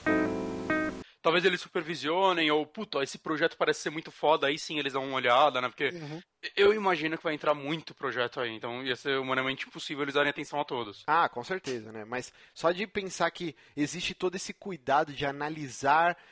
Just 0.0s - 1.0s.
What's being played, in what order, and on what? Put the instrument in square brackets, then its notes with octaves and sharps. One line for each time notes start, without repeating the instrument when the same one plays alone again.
[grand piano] G#2 F#3 C4 E4 A4 [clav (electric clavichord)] D#4
[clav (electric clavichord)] D#4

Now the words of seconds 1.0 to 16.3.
Talvez eles supervisionem, ou, puta, esse projeto parece ser muito foda, aí sim eles dão uma olhada, né? Porque Uhum. eu imagino que vai entrar muito projeto aí, então ia ser humanamente impossível eles darem atenção a todos. Ah, com certeza, né? Mas só de pensar que existe todo esse cuidado de analisar